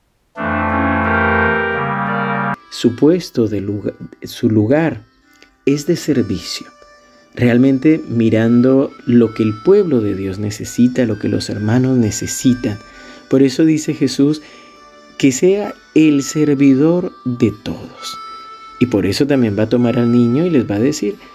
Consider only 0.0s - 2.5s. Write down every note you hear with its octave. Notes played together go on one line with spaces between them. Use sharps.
F2 E3 A3 D4
C#4 E4
G4 A#4
C#3 G3 A#3
A#4 D5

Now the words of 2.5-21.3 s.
su puesto, su lugar es de servicio. Realmente mirando lo que el pueblo de Dios necesita, lo que los hermanos necesitan. Por eso dice Jesús que sea el servidor de todos. Y por eso también va a tomar al niño y les va a decir,